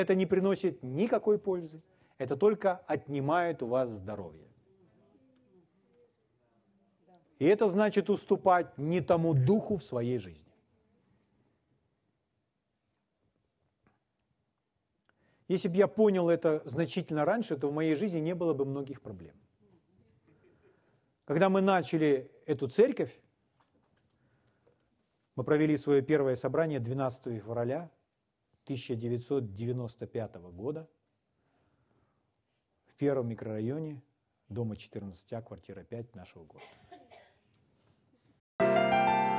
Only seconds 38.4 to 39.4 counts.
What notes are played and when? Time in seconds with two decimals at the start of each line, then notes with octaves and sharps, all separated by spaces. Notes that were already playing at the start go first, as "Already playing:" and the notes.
38.60 C3 G3 A#3 F4 E5
38.76 F5
38.92 G5
39.07 A5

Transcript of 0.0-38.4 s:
это не приносит никакой пользы. Это только отнимает у вас здоровье. И это значит уступать не тому духу в своей жизни. Если бы я понял это значительно раньше, то в моей жизни не было бы многих проблем. Когда мы начали эту церковь, мы провели свое первое собрание 12 февраля 1995 года первом микрорайоне дома 14А, квартира 5 нашего города.